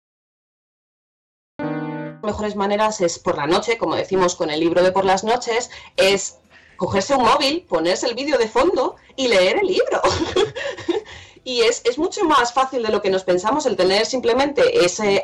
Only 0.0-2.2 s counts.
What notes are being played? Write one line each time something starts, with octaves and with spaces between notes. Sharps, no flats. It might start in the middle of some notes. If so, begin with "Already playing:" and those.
D#3 B3 D4